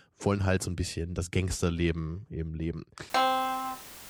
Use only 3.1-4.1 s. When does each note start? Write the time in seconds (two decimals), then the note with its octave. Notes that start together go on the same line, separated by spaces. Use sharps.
3.14 C4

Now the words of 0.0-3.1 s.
wollen halt so ein bisschen das Gangsterleben eben leben.